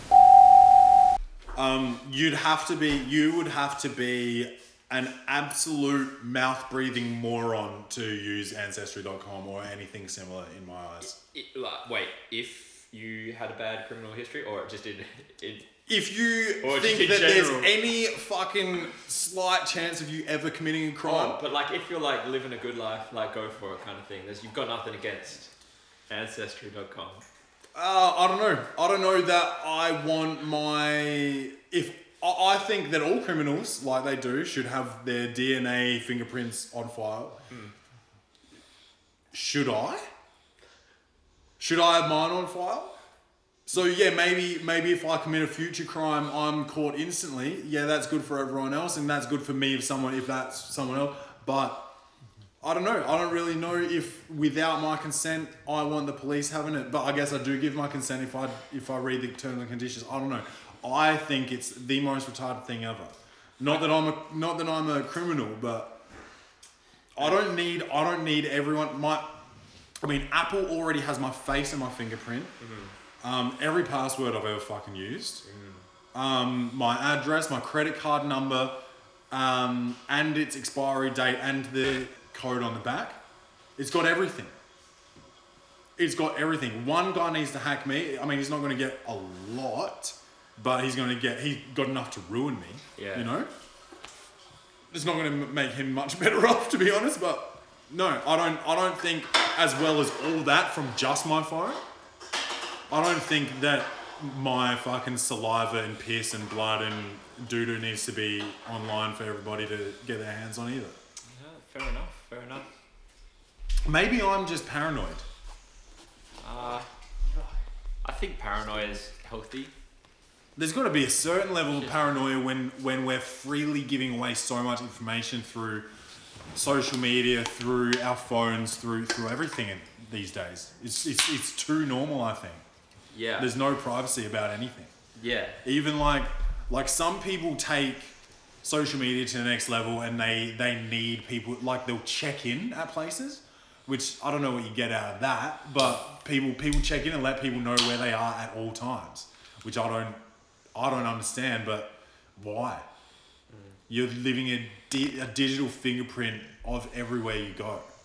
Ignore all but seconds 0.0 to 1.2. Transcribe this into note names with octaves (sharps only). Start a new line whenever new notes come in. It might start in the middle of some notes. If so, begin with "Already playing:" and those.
F#5 G5